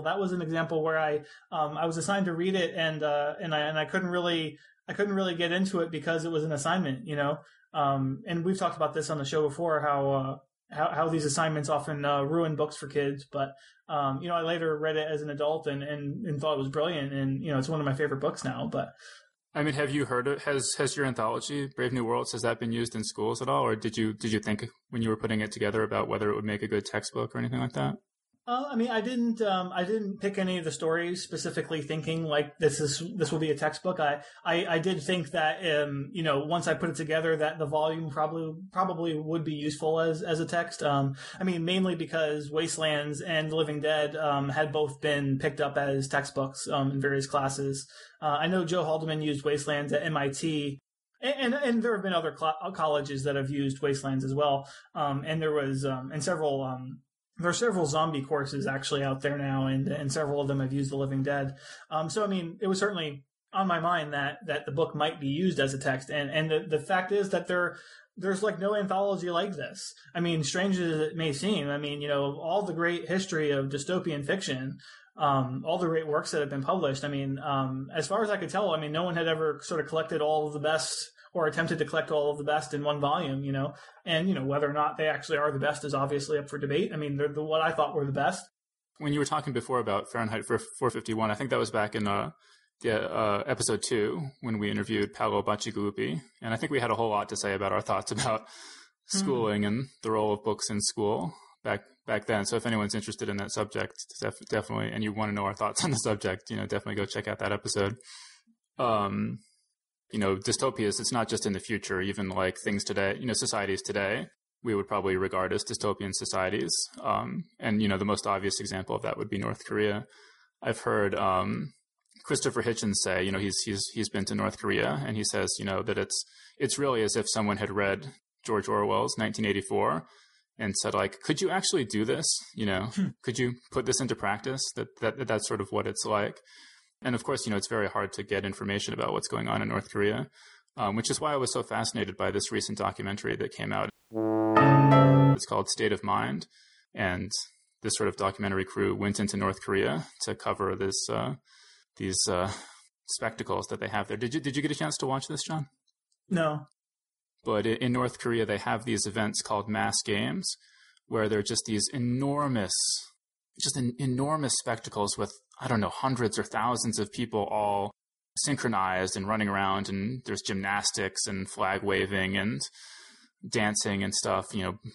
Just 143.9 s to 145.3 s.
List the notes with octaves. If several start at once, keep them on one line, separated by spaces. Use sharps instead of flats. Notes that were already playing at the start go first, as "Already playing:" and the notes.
A2
C#3 D4 A4 D#5
G2 C4 E5